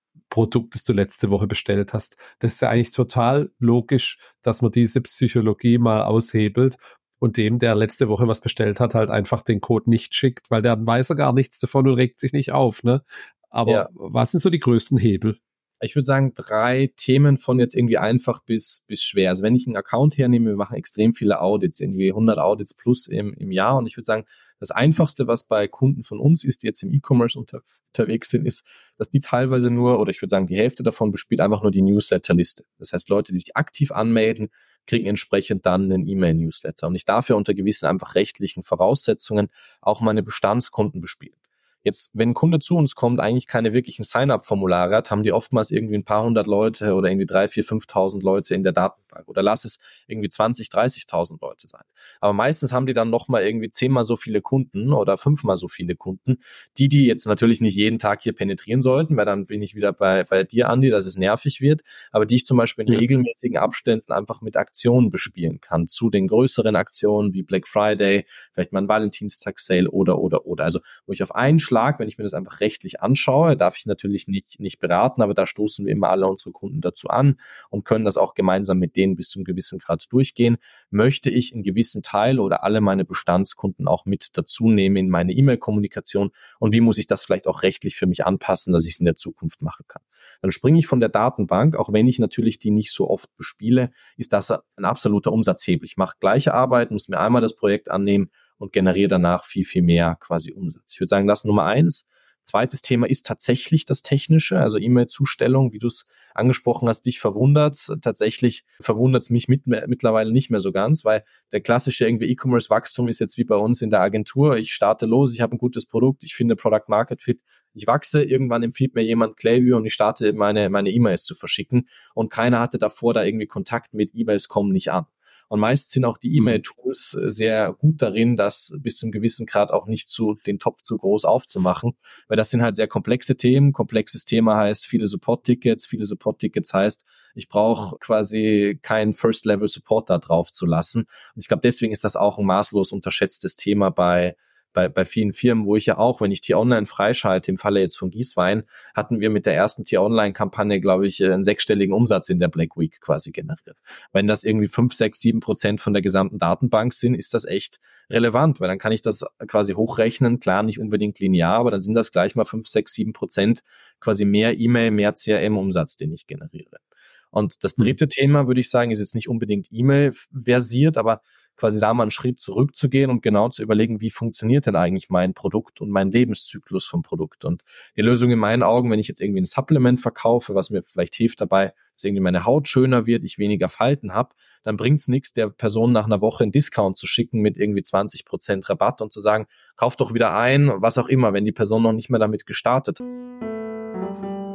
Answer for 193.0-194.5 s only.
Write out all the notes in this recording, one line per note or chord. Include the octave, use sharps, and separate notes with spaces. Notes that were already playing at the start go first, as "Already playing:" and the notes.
Already playing: B3
A3
F#3
G3
G3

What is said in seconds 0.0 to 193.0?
Produkt, das du letzte Woche bestellt hast. Das ist ja eigentlich total logisch, dass man diese Psychologie mal aushebelt und dem, der letzte Woche was bestellt hat, halt einfach den Code nicht schickt, weil der weiß er gar nichts davon und regt sich nicht auf, ne? Aber ja. was sind so die größten Hebel? ich würde sagen, drei Themen von jetzt irgendwie einfach bis, bis schwer. Also wenn ich einen Account hernehme, wir machen extrem viele Audits, irgendwie 100 Audits plus im, im Jahr. Und ich würde sagen, das Einfachste, was bei Kunden von uns ist, die jetzt im E-Commerce unter, unterwegs sind, ist, dass die teilweise nur, oder ich würde sagen, die Hälfte davon bespielt einfach nur die Newsletterliste. Das heißt, Leute, die sich aktiv anmelden, kriegen entsprechend dann einen E-Mail-Newsletter. Und ich darf ja unter gewissen einfach rechtlichen Voraussetzungen auch meine Bestandskunden bespielen. Jetzt, wenn ein Kunde zu uns kommt, eigentlich keine wirklichen Sign-up-Formulare hat, haben die oftmals irgendwie ein paar hundert Leute oder irgendwie drei, vier, fünftausend Leute in der Datenbank oder lass es irgendwie 20, 30.000 Leute sein. Aber meistens haben die dann nochmal irgendwie zehnmal so viele Kunden oder fünfmal so viele Kunden, die die jetzt natürlich nicht jeden Tag hier penetrieren sollten, weil dann bin ich wieder bei, bei dir, Andi, dass es nervig wird, aber die ich zum Beispiel in ja. regelmäßigen Abständen einfach mit Aktionen bespielen kann, zu den größeren Aktionen wie Black Friday, vielleicht mal ein Valentinstag-Sale oder, oder, oder. Also, wo ich auf einen Schlag, wenn ich mir das einfach rechtlich anschaue, darf ich natürlich nicht, nicht beraten, aber da stoßen wir immer alle unsere Kunden dazu an und können das auch gemeinsam mit denen bis zum gewissen Grad durchgehen. Möchte ich einen gewissen Teil oder alle meine Bestandskunden auch mit dazu nehmen in meine E-Mail-Kommunikation und wie muss ich das vielleicht auch rechtlich für mich anpassen, dass ich es in der Zukunft machen kann. Dann springe ich von der Datenbank, auch wenn ich natürlich die nicht so oft bespiele, ist das ein absoluter Umsatzhebel. Ich mache gleiche Arbeit, muss mir einmal das Projekt annehmen und generiere danach viel, viel mehr quasi Umsatz. Ich würde sagen, das Nummer eins. Zweites Thema ist tatsächlich das Technische, also E-Mail-Zustellung, wie du es angesprochen hast, dich verwundert. Tatsächlich verwundert es mich mit, mittlerweile nicht mehr so ganz, weil der klassische irgendwie E-Commerce-Wachstum ist jetzt wie bei uns in der Agentur. Ich starte los, ich habe ein gutes Produkt, ich finde Product Market Fit, ich wachse, irgendwann empfiehlt mir jemand Klaviyo und ich starte meine meine E-Mails zu verschicken und keiner hatte davor da irgendwie Kontakt mit E-Mails kommen nicht an. Und meist sind auch die mhm. E-Mail-Tools äh, sehr gut darin, das bis zum gewissen Grad auch nicht zu, den Topf zu groß aufzumachen, weil das sind halt sehr komplexe Themen. Komplexes Thema heißt viele Support-Tickets, viele Support-Tickets heißt, ich brauche quasi keinen First-Level-Support da drauf zu lassen. Und ich glaube, deswegen ist das auch ein maßlos unterschätztes Thema bei bei, bei vielen Firmen, wo ich ja auch, wenn ich T-Online freischalte, im Falle jetzt von Gießwein, hatten wir mit der ersten T-Online-Kampagne, glaube ich, einen sechsstelligen Umsatz in der Black Week quasi generiert. Wenn das irgendwie fünf, sechs, sieben Prozent von der gesamten Datenbank sind, ist das echt relevant, weil dann kann ich das quasi hochrechnen, klar nicht unbedingt linear, aber dann sind das gleich mal fünf, sechs, sieben Prozent quasi mehr E-Mail, mehr CRM-Umsatz, den ich generiere. Und das dritte mhm. Thema, würde ich sagen, ist jetzt nicht unbedingt E-Mail versiert, aber quasi da mal einen Schritt zurückzugehen und genau zu überlegen, wie funktioniert denn eigentlich mein Produkt und mein Lebenszyklus vom Produkt. Und die Lösung in meinen Augen, wenn ich jetzt irgendwie ein Supplement verkaufe, was mir vielleicht hilft dabei, dass irgendwie meine Haut schöner wird, ich weniger Falten habe, dann bringt es nichts, der Person nach einer Woche einen Discount zu schicken mit irgendwie 20 Prozent Rabatt und zu sagen, kauf doch wieder ein, was auch immer, wenn die Person noch nicht mehr damit gestartet